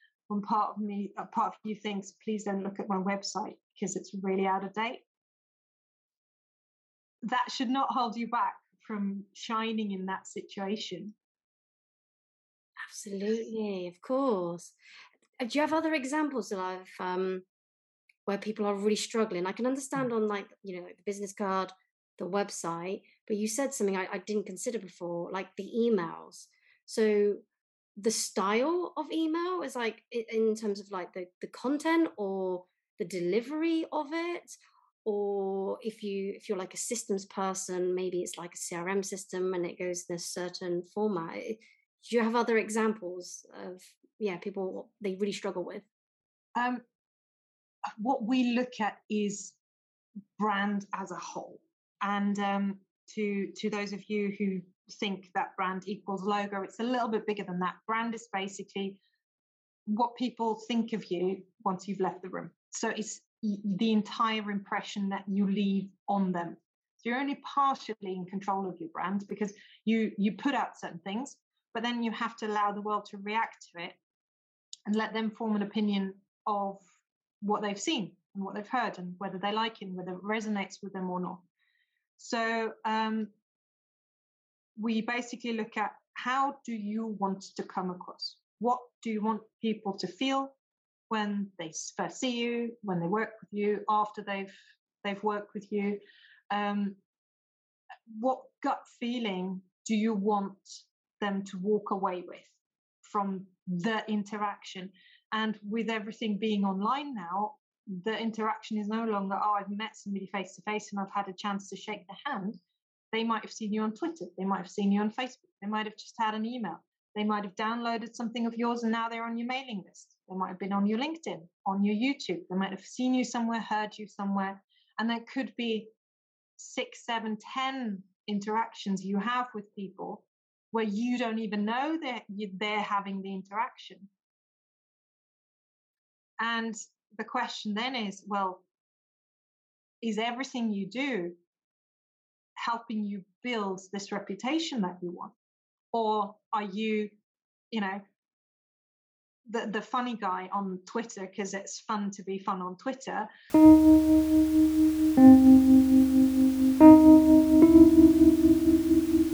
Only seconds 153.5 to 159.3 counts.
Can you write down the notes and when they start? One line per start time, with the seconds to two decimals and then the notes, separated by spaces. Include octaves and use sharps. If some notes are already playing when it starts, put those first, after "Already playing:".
153.54 D#4
155.17 C4
156.81 D#4
157.62 E4